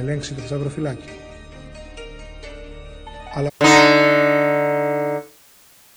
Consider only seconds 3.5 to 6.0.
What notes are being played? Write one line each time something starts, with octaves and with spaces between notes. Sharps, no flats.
D3 D#4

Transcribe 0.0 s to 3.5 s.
ελέγξει το θησαυροφυλάκι. Αλλά